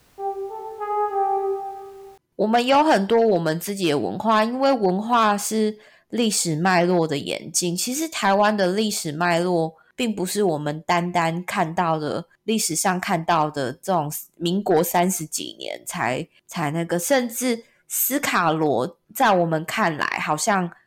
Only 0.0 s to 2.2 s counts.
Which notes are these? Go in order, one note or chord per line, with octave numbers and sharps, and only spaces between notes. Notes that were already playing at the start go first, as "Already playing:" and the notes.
G4
A4
G#4
G4